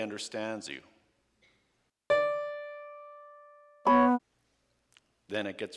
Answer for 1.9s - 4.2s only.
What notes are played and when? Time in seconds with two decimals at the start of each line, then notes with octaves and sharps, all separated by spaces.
2.10 D5
3.87 B3 C#5 B5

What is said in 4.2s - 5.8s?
Then it gets